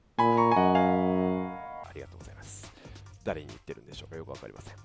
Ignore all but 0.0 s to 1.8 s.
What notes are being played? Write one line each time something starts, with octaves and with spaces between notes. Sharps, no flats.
A#2 G#5 B5
A#5 C#6
G#5
F#2 D#5 F#5
F5 G#5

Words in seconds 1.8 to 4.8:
ありがとうございます。誰に言ってるんでしょうかよく分かりません。